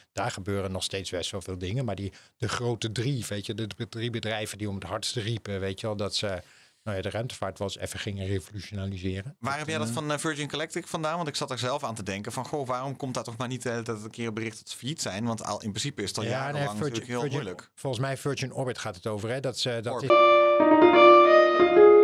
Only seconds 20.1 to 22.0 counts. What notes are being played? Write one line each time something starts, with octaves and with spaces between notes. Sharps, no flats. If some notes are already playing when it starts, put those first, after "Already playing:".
Already playing: F4 D5
D#4
D#4
F4
F4 D5
D#5
F4
G#4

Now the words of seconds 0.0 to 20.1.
Daar gebeuren nog steeds best wel veel dingen. Maar die, de grote drie, weet je, de drie bedrijven die om het hardste riepen, weet je wel, dat ze nou ja, de ruimtevaart was even gingen revolutionaliseren. Waar heb jij dat van eh, Virgin Galactic vandaan? Want ik zat er zelf aan te denken van, goh, waarom komt daar toch maar niet de hele tijd een keer een bericht dat ze failliet zijn? Want al, in principe is het al jarenlang nee, natuurlijk heel Virgin- moeilijk. Volgens mij Virgin Orbit gaat het over. Hè? Dat, ze, dat Orbit.